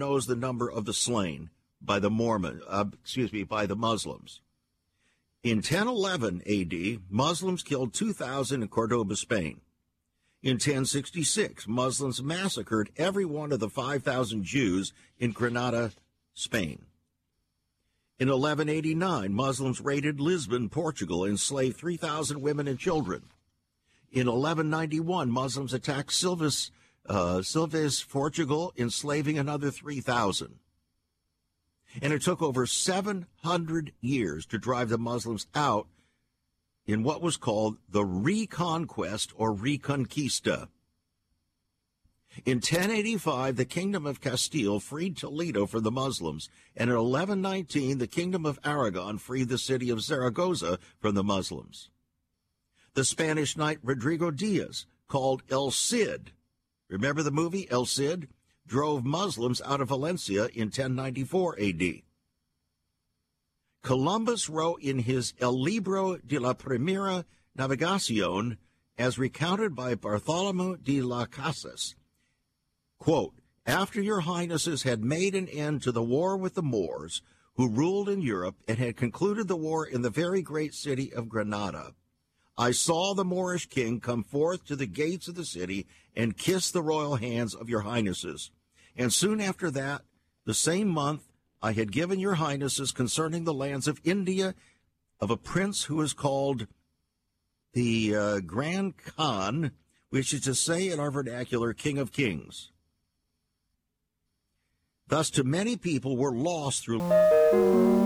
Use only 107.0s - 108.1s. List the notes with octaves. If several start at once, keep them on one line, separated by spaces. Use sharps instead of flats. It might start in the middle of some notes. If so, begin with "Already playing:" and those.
Already playing: F3
D#5
A#4
G#3 F#4
G3
F#3 A#3
G3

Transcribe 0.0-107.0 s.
knows the number of the slain by the Mormon, uh, excuse me, by the Muslims. In 1011 AD, Muslims killed 2,000 in Cordoba, Spain. In 1066, Muslims massacred every one of the 5,000 Jews in Granada, Spain. In 1189, Muslims raided Lisbon, Portugal, and enslaved 3,000 women and children. In 1191, Muslims attacked Silves, uh, Portugal, enslaving another 3,000. And it took over 700 years to drive the Muslims out in what was called the Reconquest or Reconquista. In 1085, the Kingdom of Castile freed Toledo from the Muslims, and in 1119, the Kingdom of Aragon freed the city of Zaragoza from the Muslims. The Spanish knight Rodrigo Diaz, called El Cid, remember the movie El Cid? drove Muslims out of Valencia in 1094 AD. Columbus wrote in his El Libro de la Primera Navegación, as recounted by Bartholomew de las Casas, quote, after your highnesses had made an end to the war with the Moors, who ruled in Europe and had concluded the war in the very great city of Granada, I saw the Moorish king come forth to the gates of the city and kiss the royal hands of your highnesses. And soon after that, the same month, I had given your highnesses concerning the lands of India of a prince who is called the uh, Grand Khan, which is to say in our vernacular, King of Kings. Thus, to many people were lost through